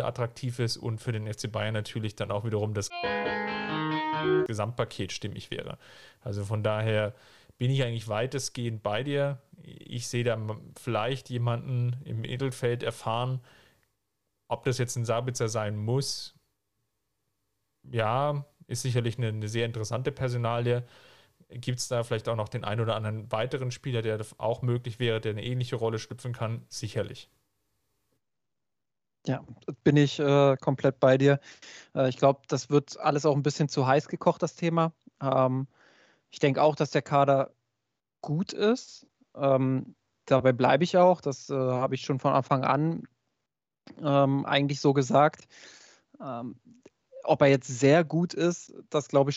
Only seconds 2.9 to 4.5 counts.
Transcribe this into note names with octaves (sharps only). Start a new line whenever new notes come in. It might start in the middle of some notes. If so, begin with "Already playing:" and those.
Already playing: F4
G#3 B4
G#3 A4
C4
D#3
D#4
D#3
F#4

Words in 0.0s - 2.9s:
attraktiv ist und für den FC Bayern natürlich dann auch wiederum das